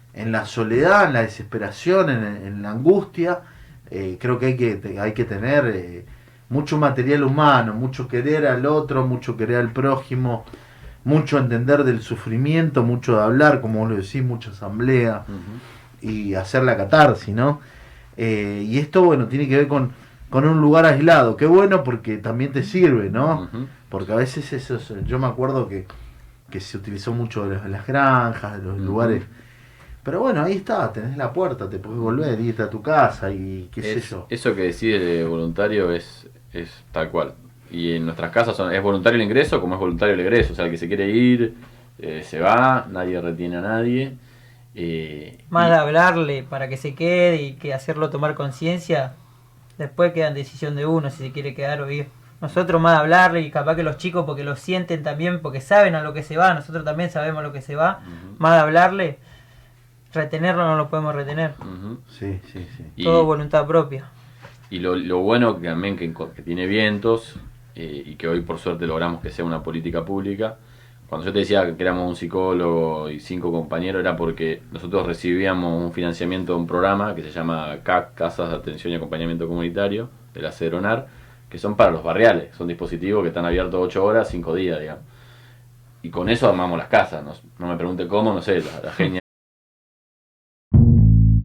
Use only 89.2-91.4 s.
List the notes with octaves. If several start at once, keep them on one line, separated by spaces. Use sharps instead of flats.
F#1 D2 A#2
A1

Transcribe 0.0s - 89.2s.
en la soledad, en la desesperación, en, en la angustia, eh, creo que hay que, hay que tener eh, mucho material humano, mucho querer al otro, mucho querer al prójimo, mucho entender del sufrimiento, mucho de hablar, como vos lo decís, mucha asamblea y hacer la catarsis, ¿no? Eh, y esto, bueno, tiene que ver con, con un lugar aislado. Qué bueno porque también te sirve, ¿no? Porque a veces eso, es- yo me acuerdo que, que se utilizó mucho de las, de las granjas, de los lugares. Pero bueno, ahí está, tenés la puerta, te puedes volver, irte a tu casa y qué sé Es- yo. Eso que decide de voluntario es, es tal cual. Y en nuestras casas son- es voluntario el ingreso como es voluntario el egreso. O sea, el que se quiere ir, eh, se va, nadie retiene a nadie. eh, Más y- de hablarle para que se quede y que hacerlo tomar conciencia, después queda en decisión de uno si se quiere quedar o ir. Nosotros más de hablarle y capaz que los chicos porque lo sienten también, porque saben a lo que se va, nosotros también sabemos a lo que se va, más de hablarle, retenerlo no lo podemos retener. Ujú. Sí, sí, sí. Y- Todo voluntad propia. Y lo, lo bueno que también que, que tiene vientos eh, y que hoy por suerte logramos que sea una política pública. Cuando yo te decía que éramos un psicólogo y cinco compañeros era porque nosotros recibíamos un financiamiento de un programa que se llama CAC, Casas de Atención y Acompañamiento Comunitario, de la CEDRONAR, que son para los barriales, son dispositivos que están abiertos 8 horas, 5 días, digamos. Y con eso armamos las casas, no, me pregunte cómo, no sé, la, la genia